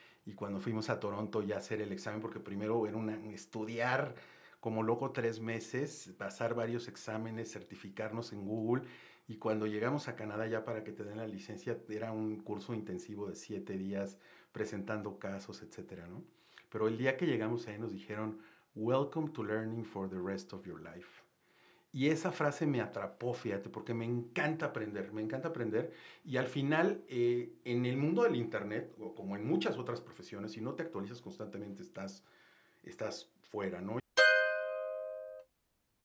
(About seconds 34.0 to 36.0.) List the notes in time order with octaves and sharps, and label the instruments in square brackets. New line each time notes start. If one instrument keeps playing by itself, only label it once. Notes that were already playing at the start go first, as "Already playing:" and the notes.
[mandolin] C5 D#5 F#6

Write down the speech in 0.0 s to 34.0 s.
y cuando fuimos a Toronto ya hacer el examen, porque primero era estudiar como loco tres meses, pasar varios exámenes, certificarnos en Google y cuando llegamos a Canadá ya para que te den la licencia era un curso intensivo de siete días presentando casos, etcétera, ¿no? Pero el día que llegamos ahí nos dijeron, Welcome to learning for the rest of your life. Y esa frase me atrapó, fíjate, porque me encanta aprender, me encanta aprender. Y al final, eh, en el mundo del Internet, o como en muchas otras profesiones, si no te actualizas constantemente, estás estás fuera, ¿no?